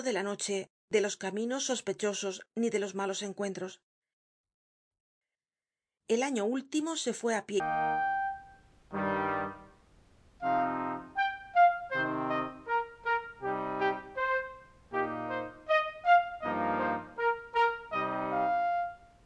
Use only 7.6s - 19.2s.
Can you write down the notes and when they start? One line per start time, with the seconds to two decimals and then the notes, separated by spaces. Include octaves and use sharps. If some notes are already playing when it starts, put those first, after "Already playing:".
Already playing: D#3 A#3 D#4 G5
8.92 G2 D#3 G3
10.42 C3 F3 C4 D#4 F5
11.16 G5
11.55 F5
11.91 C3 D#3 C4 D#4 C5
12.29 D#5
12.67 A#4
13.04 A#4
13.42 C3 G3 D#4 G4
13.80 G4
14.17 C5
14.92 A#2 A#3 D#4 G4
15.30 C5
15.68 D#5
16.05 F5
16.42 G2 F3 A#3 D#4 D#5
16.80 C5
17.18 A#4
17.54 A#4
17.92 C3 G3 D#4 D#5
18.31 F5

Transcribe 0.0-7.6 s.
de la noche de los caminos sospechosos ni de los malos encuentros. El año último se fue á pie